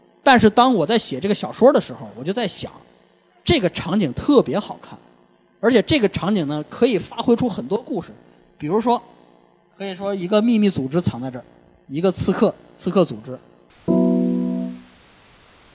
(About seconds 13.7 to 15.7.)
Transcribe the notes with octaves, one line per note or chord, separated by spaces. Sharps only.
F#3 B3 E4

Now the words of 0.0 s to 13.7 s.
但是当我在写这个小说的时候，我就在想，这个场景特别好看，而且这个场景呢可以发挥出很多故事。比如说，可以说一个秘密组织藏在这儿，一个刺客刺客组织。